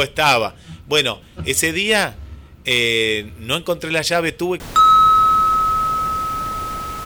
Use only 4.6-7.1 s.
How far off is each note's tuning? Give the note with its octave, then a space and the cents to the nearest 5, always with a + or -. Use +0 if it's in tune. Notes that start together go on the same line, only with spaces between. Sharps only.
E6 -40